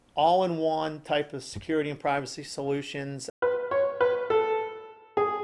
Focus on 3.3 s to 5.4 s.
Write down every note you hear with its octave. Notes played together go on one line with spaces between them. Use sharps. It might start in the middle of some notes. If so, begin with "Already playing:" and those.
B4
C#5
B4
A4
G#4